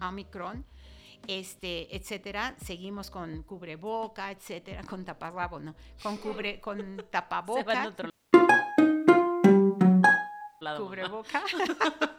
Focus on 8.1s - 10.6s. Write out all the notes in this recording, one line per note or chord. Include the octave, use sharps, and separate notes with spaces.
F4
G#5
D#4
F4
G3
F#3
G#5